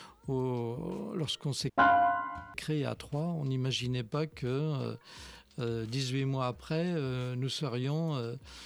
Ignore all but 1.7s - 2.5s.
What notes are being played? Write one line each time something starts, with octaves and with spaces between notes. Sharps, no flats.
F5 B5 C6 F6 F#6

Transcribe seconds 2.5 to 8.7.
créé à Troyes, on n'imaginait pas que euh, euh, 18 mois après, euh, nous serions euh,